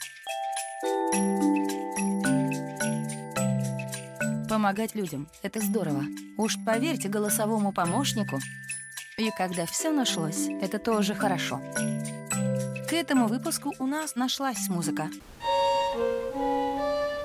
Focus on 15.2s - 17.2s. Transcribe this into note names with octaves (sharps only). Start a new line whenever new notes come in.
C#5 A#5
A#3 C5
C#4 B4
D5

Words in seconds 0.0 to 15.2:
Помогать людям— это здорово. Уж поверьте голосовому помощнику. И когда все нашлось, это тоже хорошо. К этому выпуску у нас нашлась музыка.